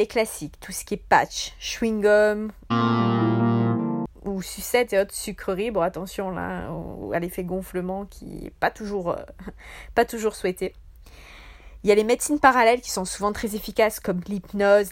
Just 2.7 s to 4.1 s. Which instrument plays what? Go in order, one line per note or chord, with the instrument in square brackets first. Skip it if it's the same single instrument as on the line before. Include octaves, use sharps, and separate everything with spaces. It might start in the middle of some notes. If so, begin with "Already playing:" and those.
Already playing: [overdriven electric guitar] A#2 [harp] C4
[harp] A2
G3
E4
A#3
F3
D3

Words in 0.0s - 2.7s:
les classiques, tout ce qui est patch, chewing-gum,